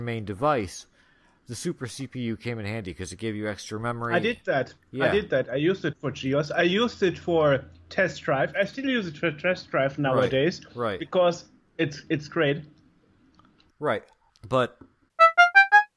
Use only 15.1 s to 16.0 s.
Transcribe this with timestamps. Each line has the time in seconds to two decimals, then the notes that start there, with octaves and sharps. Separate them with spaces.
15.20 E5
15.38 F5
15.56 G5
15.73 G#5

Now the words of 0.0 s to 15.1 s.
main device, the super CPU came in handy because it gave you extra memory. I did that. Yeah. I did that. I used it for Geos. I used it for test drive. I still use it for test drive nowadays. Right. right. Because it's it's great. Right. But